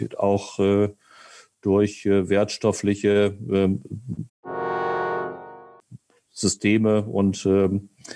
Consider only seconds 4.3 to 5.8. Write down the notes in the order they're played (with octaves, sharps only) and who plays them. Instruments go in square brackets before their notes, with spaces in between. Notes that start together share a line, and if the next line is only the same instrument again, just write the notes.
[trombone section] G#1 F2 C3 F#4 G#4 A#4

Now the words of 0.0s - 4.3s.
auch äh, durch äh, wertstoffliche ähm,